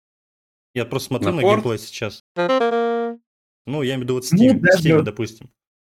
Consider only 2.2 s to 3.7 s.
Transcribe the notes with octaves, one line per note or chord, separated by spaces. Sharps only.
F3
C4
A#3
A#3